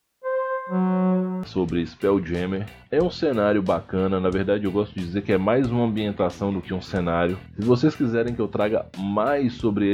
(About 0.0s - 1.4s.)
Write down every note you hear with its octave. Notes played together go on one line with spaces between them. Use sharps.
C5
F#3